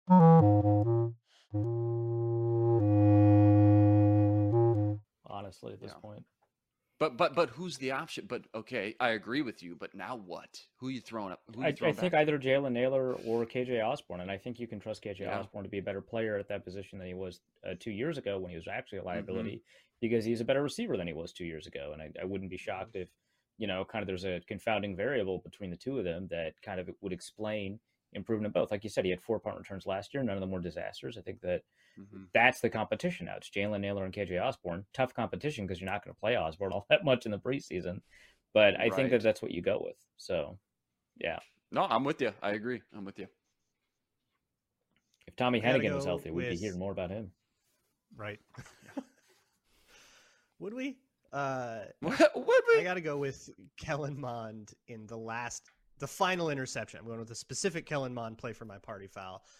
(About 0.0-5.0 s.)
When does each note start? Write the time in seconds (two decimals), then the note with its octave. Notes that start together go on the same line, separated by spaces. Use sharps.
0.10 F#3
0.20 E3
0.41 G#2
0.62 G#2
0.84 A#2
1.53 G#2
1.64 A#2
2.80 G#2
4.53 A#2
4.74 G#2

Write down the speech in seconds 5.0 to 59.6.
Honestly, at this Yeah. point. But but but who's the option? But okay, I agree with you. But now what? Who are you throwing up? Who I, you throwing I think either Jalen Nailor or KJ Osborne, and I think you can trust KJ Yeah. Osborne to be a better player at that position than he was uh, two years ago when he was actually a Mm-hmm. liability, because he's a better receiver than he was two years ago. And I, I wouldn't be shocked if you know, kind of there's a confounding variable between the two of them that kind of would explain improvement in both. Like you said, he had four punt returns last year; none of them were disasters. I think that Mhm. that's the competition now. It's Jalen Nailor and KJ Osborne. Tough competition because you're not going to play Osborne all that much in the preseason. But I think that that's what you go with. So, yeah. No, I'm with you. I agree. I'm with you. If Tommy Hennigan was go healthy, we'd be hearing more about him. Right. Would we? Uh, What? what I got to go with Kellen Mond in the last, the final interception. I'm going with a specific Kellen Mond play for my party foul.